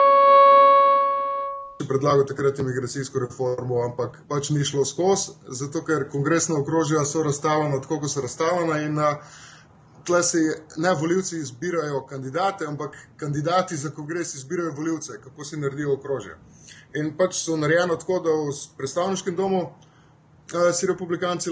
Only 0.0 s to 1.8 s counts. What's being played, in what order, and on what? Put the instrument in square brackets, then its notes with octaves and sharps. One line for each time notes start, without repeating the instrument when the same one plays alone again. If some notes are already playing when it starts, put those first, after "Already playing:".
Already playing: [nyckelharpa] C#5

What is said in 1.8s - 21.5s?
je predlagal takrat imigracijsko reformo, ampak pač ni šlo skozi, zato ker kongresna okrožja so razstavljena tako, kot so razstavljena. In tle si ne voljivci izbirajo kandidate, ampak kandidati za kongres izbirajo voljivce, kako si naredijo okrožje. In pač so narejeno tako, da v predstavniškem domu si republikanci